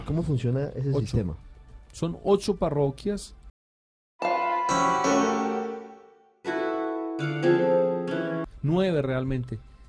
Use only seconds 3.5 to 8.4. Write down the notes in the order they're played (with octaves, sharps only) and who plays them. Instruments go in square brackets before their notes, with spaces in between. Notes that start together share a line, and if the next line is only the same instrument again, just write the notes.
[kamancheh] F4 B4 [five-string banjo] F5 A5 [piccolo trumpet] B5
[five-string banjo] F3 [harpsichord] C#4 E4 [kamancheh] F#4 G4
[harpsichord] A3 [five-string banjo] C#4 A#4
[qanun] E4 F#4 A4 B4
D3 F5 F#5 D6
F3 C4 G#4 A4
E3 C#4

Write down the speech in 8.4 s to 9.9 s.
nueve realmente,